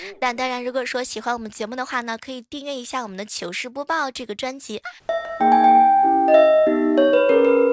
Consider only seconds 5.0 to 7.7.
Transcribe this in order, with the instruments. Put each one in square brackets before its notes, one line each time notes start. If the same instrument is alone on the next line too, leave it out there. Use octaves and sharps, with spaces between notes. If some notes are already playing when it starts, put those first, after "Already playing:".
[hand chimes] E5
E5
A#3 D#4 G#4 G5
G#5
G5
C#4 E4 G4
D#5
E5
B3 D#4 G4
C#5
B4
C#4 G#4 A#4
B4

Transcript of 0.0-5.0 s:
那当然，如果说喜欢我们节目的话呢，可以订阅一下我们的糗事播报这个专辑，